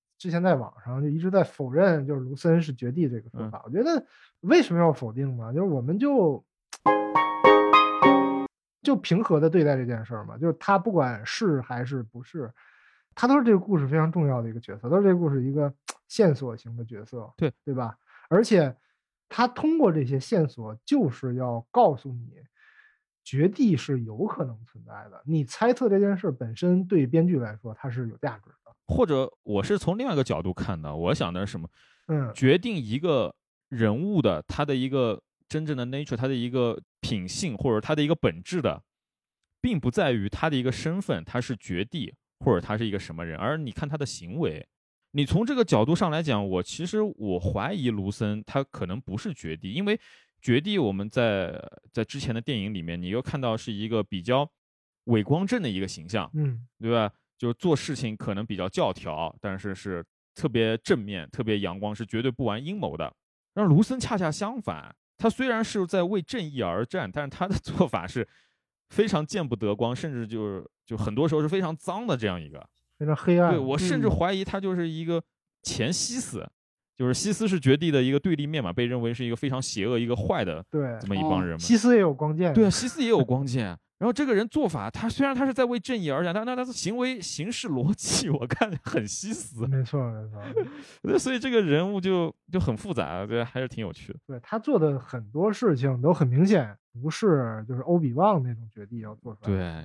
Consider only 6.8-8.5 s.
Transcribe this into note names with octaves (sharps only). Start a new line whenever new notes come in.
D#4 G#4 C5 G#5 C6
A#5 C#6
D#4 G#4 C5 A#5 C#6
C6 D#6
C#4 G4 C5 A#5 C#6